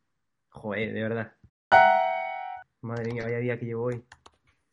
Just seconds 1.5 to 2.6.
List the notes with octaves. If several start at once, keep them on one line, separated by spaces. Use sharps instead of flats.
E5 F#5 G5 A#5 F#6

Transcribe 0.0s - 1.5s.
Joder, de verdad.